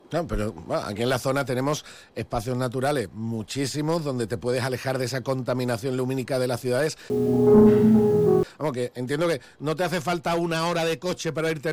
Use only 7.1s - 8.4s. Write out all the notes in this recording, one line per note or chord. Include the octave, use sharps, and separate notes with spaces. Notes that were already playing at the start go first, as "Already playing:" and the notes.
Already playing: B2 F#3 F#4 G#4
B2
G#4
G#4
G#2 A4
G#2
G#4
E3
F#4